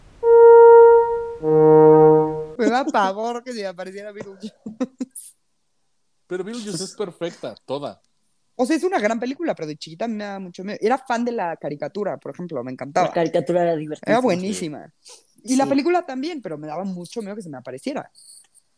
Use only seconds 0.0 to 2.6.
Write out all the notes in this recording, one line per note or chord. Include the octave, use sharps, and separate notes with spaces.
A#4
D#3